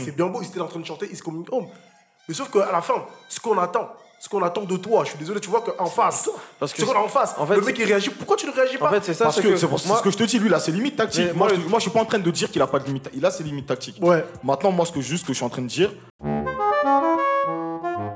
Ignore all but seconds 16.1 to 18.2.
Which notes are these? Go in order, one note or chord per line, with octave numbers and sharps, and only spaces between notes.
D2
C5
G#4
D5
C#4
E4
C#5
E3
F4
G#2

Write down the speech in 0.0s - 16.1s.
C'est bien beau, ils étaient en train de chanter Is Coming Home. Mais sauf qu'à la fin, ce qu'on attend, ce qu'on attend de toi, je suis désolé, tu vois qu'en face, Parce que ce qu'on a en face, en fait, le mec il réagit, pourquoi tu ne réagis pas en fait, c'est ça. Parce que c'est ce que je te dis, lui, là, c'est limite tactique. Mais Moi, moi, je, moi, je suis pas en train de dire qu'il a pas de limite. Il a ses limites tactiques. Ouais. Maintenant, moi, ce que juste que je suis en train de dire,